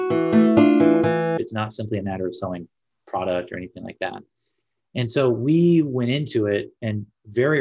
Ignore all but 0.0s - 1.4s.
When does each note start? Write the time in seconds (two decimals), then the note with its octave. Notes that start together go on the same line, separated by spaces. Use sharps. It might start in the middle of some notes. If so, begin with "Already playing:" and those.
Already playing: F#4
0.10 E3
0.33 A3
0.57 D4 F4
0.80 E3
1.03 E3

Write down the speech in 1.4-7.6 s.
It's not simply a matter of selling product or anything like that. And so we went into it and very